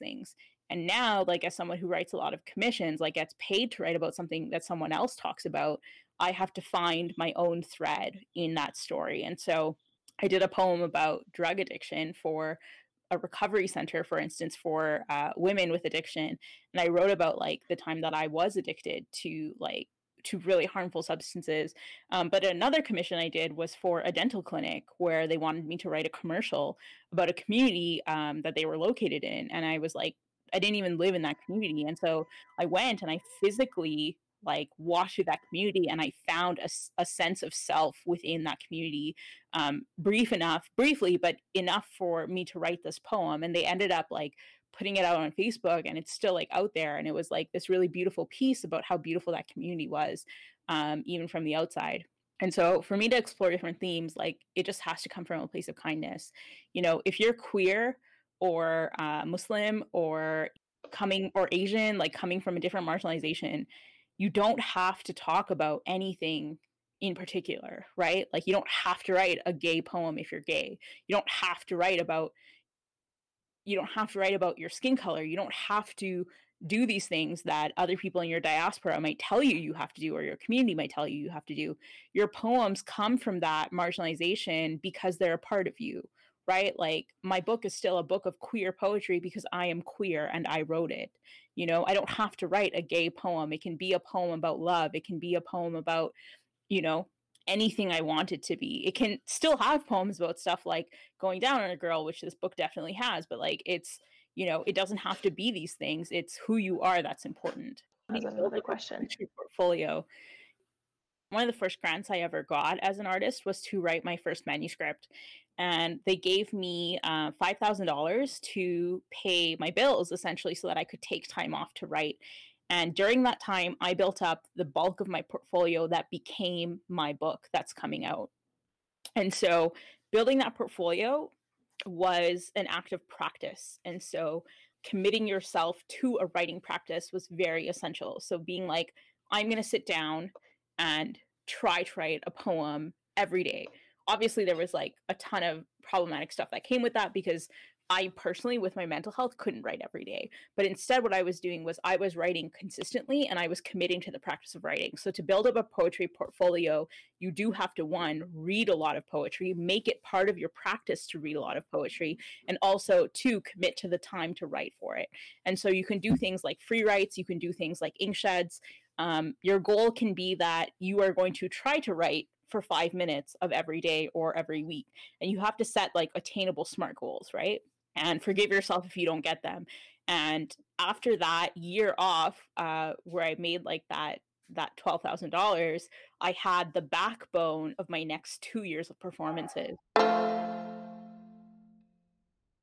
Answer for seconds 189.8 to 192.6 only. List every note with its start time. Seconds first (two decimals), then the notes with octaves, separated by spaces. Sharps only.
189.96 F3 A3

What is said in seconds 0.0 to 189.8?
things? And now, like as someone who writes a lot of commissions, like gets paid to write about something that someone else talks about, I have to find my own thread in that story. And so I did a poem about drug addiction for a recovery center, for instance, for uh, women with addiction. And I wrote about like the time that I was addicted to like to really harmful substances. Um, but another commission I did was for a dental clinic where they wanted me to write a commercial about a community um, that they were located in. And I was like, I didn't even live in that community. And so I went and I physically like walked through that community and I found a, a sense of self within that community. Um, brief enough, briefly, but enough for me to write this poem. And they ended up like putting it out on Facebook and it's still like out there. And it was like this really beautiful piece about how beautiful that community was, um, even from the outside. And so for me to explore different themes, like it just has to come from a place of kindness. You know, if you're queer or uh, Muslim or coming or Asian, like coming from a different marginalization, you don't have to talk about anything in particular, right? Like you don't have to write a gay poem if you're gay. You don't have to write about you don't have to write about your skin color. You don't have to do these things that other people in your diaspora might tell you you have to do or your community might tell you you have to do. Your poems come from that marginalization because they're a part of you, right? Like my book is still a book of queer poetry because I am queer and I wrote it. You know, I don't have to write a gay poem. It can be a poem about love. It can be a poem about, you know, anything I want it to be. It can still have poems about stuff like going down on a girl, which this book definitely has, but like it's, you know, it doesn't have to be these things. It's who you are that's important. That's another question. Portfolio one of the first grants I ever got as an artist was to write my first manuscript. And they gave me uh, $5,000 to pay my bills essentially so that I could take time off to write. And during that time, I built up the bulk of my portfolio that became my book that's coming out. And so building that portfolio was an act of practice. And so committing yourself to a writing practice was very essential. So being like, I'm going to sit down and try to write a poem every day. Obviously, there was like a ton of problematic stuff that came with that because I personally, with my mental health, couldn't write every day. But instead, what I was doing was I was writing consistently and I was committing to the practice of writing. So, to build up a poetry portfolio, you do have to one, read a lot of poetry, make it part of your practice to read a lot of poetry, and also two, commit to the time to write for it. And so, you can do things like free writes, you can do things like ink sheds. Um, your goal can be that you are going to try to write for five minutes of every day or every week. And you have to set like attainable SMART goals, right? And forgive yourself if you don't get them. And after that year off, uh, where I made like that that $12,000, I had the backbone of my next two years of performances